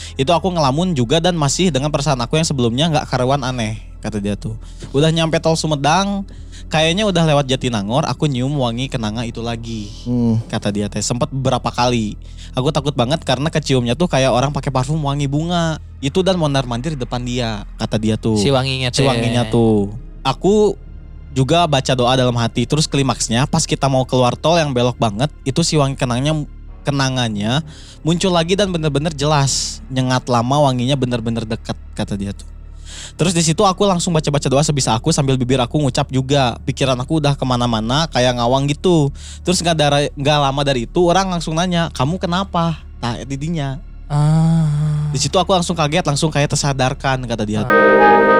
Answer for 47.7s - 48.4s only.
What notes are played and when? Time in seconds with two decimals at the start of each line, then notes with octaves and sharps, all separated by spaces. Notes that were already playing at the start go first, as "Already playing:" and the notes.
Already playing: C2 C3 D#3 G#3 D#4
47.98 G#5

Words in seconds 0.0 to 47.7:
Itu aku ngelamun juga dan masih dengan perasaan aku yang sebelumnya nggak karuan aneh kata dia tuh. Udah nyampe tol Sumedang kayaknya udah lewat Jatinangor aku nyium wangi kenanga itu lagi Hmm. kata dia teh. Sempat beberapa kali. Aku takut banget karena keciumnya tuh kayak orang pakai parfum wangi bunga. Itu dan mondar mandir di depan dia kata dia tuh. Si wanginya si teh. wanginya tuh. Aku juga baca doa dalam hati. Terus klimaksnya pas kita mau keluar tol yang belok banget itu si wangi kenangnya kenangannya muncul lagi dan bener-bener jelas. Nyengat lama wanginya bener-bener dekat kata dia tuh Terus di situ aku langsung baca-baca doa sebisa aku sambil bibir aku ngucap juga. Pikiran aku udah ke mana-mana kayak ngawang gitu. Terus nggak dari nggak lama dari itu orang langsung nanya, kamu kenapa? Nah didinya. Ah. Di situ aku langsung kaget, langsung kayak tersadarkan kata dia Ah.